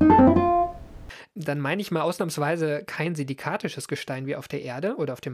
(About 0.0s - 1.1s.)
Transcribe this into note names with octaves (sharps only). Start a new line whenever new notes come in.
D#4
A4
C4
E4
F4